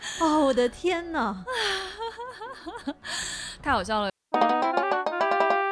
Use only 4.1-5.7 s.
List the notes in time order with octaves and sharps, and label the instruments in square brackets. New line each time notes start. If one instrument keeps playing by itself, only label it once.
[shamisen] B3 [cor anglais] D#4
[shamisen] A#3
B3
[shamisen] C4 [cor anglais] E4
[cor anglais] F4
[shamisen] C#4
[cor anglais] G4
[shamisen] D4 [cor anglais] F#4
[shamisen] D#4
[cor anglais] F4
[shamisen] E4 [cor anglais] G4
[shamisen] F4
E4
F4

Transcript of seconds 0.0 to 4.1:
哦，我的天哪！太好笑了！